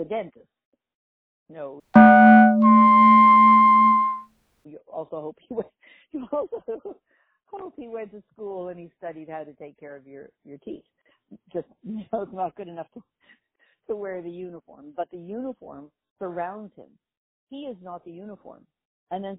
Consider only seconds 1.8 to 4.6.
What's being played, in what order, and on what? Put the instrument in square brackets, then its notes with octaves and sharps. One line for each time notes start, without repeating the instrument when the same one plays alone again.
[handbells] A3 [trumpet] F#5
[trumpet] C6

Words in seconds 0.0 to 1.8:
dentist. No,